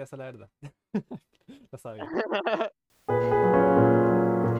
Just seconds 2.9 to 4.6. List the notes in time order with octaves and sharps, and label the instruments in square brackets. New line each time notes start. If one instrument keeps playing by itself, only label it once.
[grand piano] A#2 G#4 B4
G#4 B4
F#3
C#4 F4
A#2
F#3
A#2